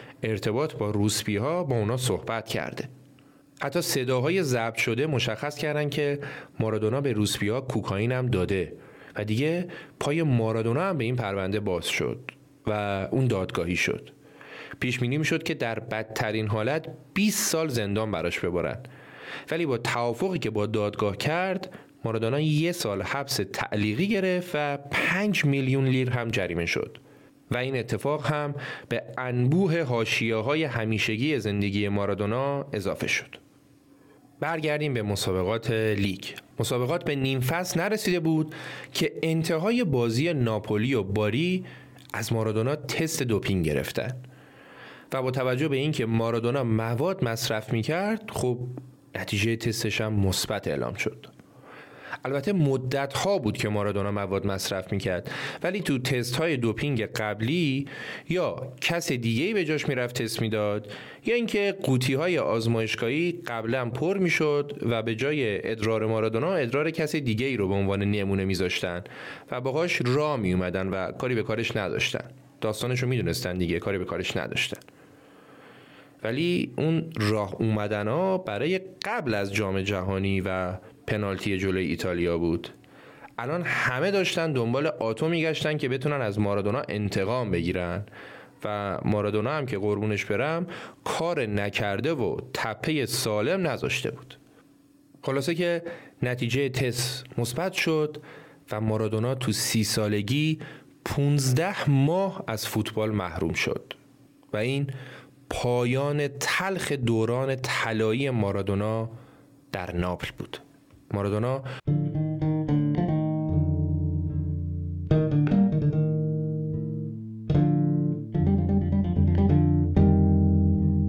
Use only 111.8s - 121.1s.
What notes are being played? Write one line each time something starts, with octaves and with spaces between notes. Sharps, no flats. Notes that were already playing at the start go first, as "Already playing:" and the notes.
A2 D3 F3
D#3
D#3
A2 D3
F3
D#3
F2 D3
F2 D3
A2 D#3
D3
G3 A#3
D#3
D3
A2 D#3
A2
D#3
A2 D3 F3
F2 D3 F3
G3
F3
G3
F3
G3
F3
F2 D3 G3
F3
G3
D3 F3
F2 D3 D#3 G3
F2 D3